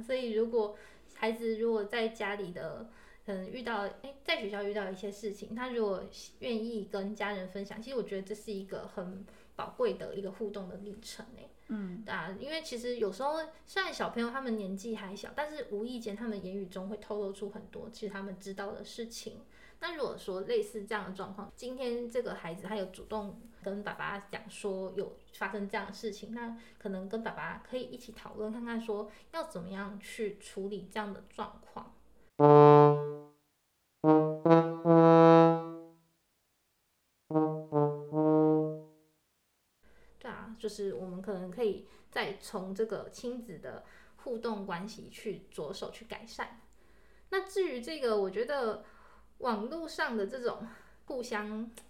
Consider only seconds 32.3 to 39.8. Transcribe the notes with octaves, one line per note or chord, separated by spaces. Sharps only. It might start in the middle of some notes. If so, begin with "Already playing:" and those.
D3
D#3
E3
E3
D#3
D3
D#3